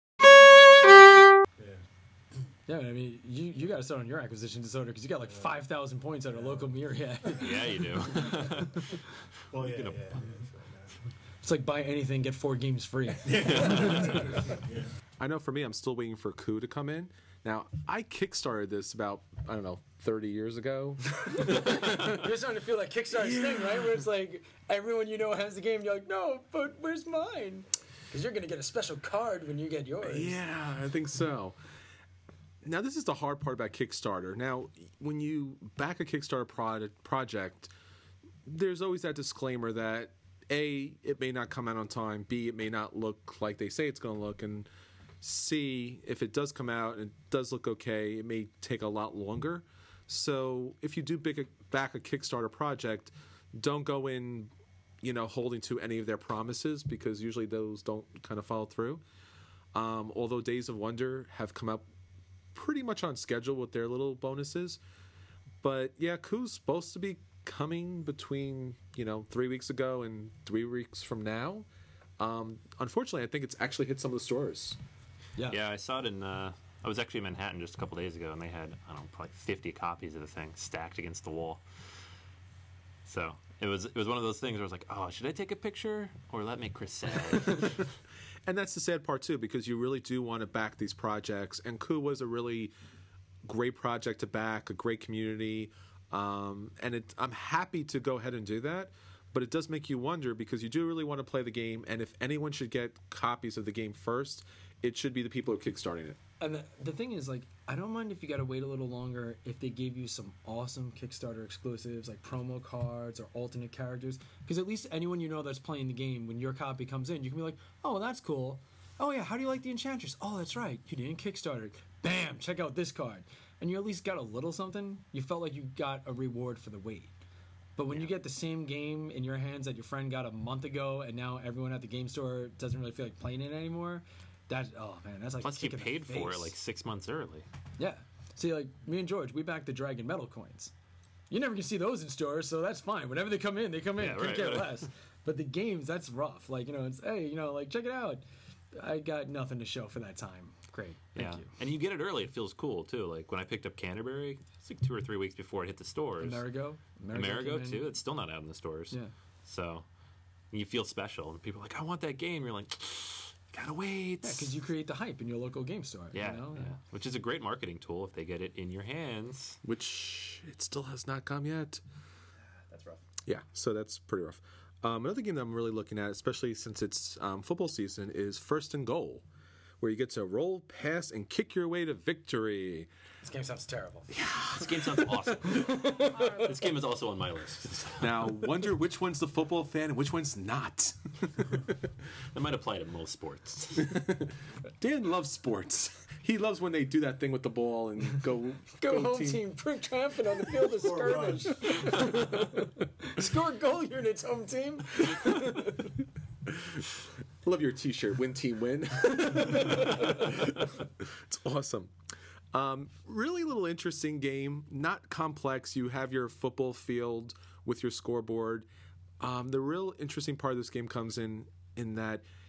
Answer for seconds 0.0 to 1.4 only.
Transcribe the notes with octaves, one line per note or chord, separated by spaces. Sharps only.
C#5
G4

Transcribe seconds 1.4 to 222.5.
Yeah. Yeah, I mean, you you got to start on your acquisition disorder because you got like five thousand points at a local myriad. Yeah, you do. Well, yeah, yeah, gonna- yeah, it's like buy anything, get four games free. I know for me, I'm still waiting for Coup to come in. Now, I kickstarted this about, I don't know, 30 years ago. You're starting to feel that Kickstarter thing, right? Where it's like everyone you know has the game. You're like, no, but where's mine? Because you're gonna get a special card when you get yours. Yeah, I think so. Now, this is the hard part about Kickstarter. Now, when you back a Kickstarter product, project, there's always that disclaimer that A, it may not come out on time, B, it may not look like they say it's going to look, and C, if it does come out and it does look okay, it may take a lot longer. So, if you do big, back a Kickstarter project, don't go in, you know, holding to any of their promises because usually those don't kind of follow through. Um, although Days of Wonder have come up pretty much on schedule with their little bonuses. But yeah, Coup's supposed to be coming between, you know, three weeks ago and three weeks from now. Um, unfortunately, I think it's actually hit some of the stores. Yeah, yeah, I saw it in. Uh, I was actually in Manhattan just a couple days ago, and they had I don't know, probably 50 copies of the thing stacked against the wall. So it was it was one of those things where I was like, oh, should I take a picture or let me Chris sad? And that's the sad part too, because you really do want to back these projects. And Coup was a really great project to back, a great community, um, and it, I'm happy to go ahead and do that. But it does make you wonder because you do really want to play the game, and if anyone should get copies of the game first, it should be the people who are kickstarting it. And the, the thing is, like, I don't mind if you got to wait a little longer if they gave you some awesome Kickstarter exclusives, like promo cards or alternate characters. Because at least anyone you know that's playing the game, when your copy comes in, you can be like, oh, that's cool. Oh, yeah, how do you like the Enchantress? Oh, that's right. You didn't Kickstarter. Bam, check out this card. And you at least got a little something. You felt like you got a reward for the wait. But when you get the same game in your hands that your friend got a month ago, and now everyone at the game store doesn't really feel like playing it anymore, that oh man, that's like Plus, you kick in the paid for it like six months early. Yeah. See, like me and George, we back the Dragon Metal coins. You never can see those in stores, so that's fine. Whenever they come in, they come in. Yeah, Couldn't right, care right. less. But the games, that's rough. Like you know, it's hey, you know, like check it out. I got nothing to show for that time. Great, thank yeah, you. and you get it early. It feels cool too. Like when I picked up Canterbury, it's like two or three weeks before it hit the stores. Amerigo, Amerigo came in. too. It's still not out in the stores. Yeah. So you feel special, and people are like, "I want that game." You're like, "Gotta wait." Yeah, because you create the hype in your local game store. Yeah, you know? yeah. Which is a great marketing tool if they get it in your hands. which it still has not come yet. That's rough. Yeah, so that's pretty rough. Um, another game that I'm really looking at, especially since it's um, football season, is First and Goal, where you get to roll, pass, and kick your way to victory. This game sounds terrible. Yeah, This game sounds awesome. this game is also on my list. Now, wonder which one's the football fan and which one's not. That might apply to most sports. Dan loves sports. He loves when they do that thing with the ball and go Go, home team. prove triumphant on the field of skirmish. Score goal units, home team. Love your T-shirt. Win team win. it's awesome. Um, really little interesting game. Not complex. You have your football field with your scoreboard. Um, the real interesting part of this game comes in in that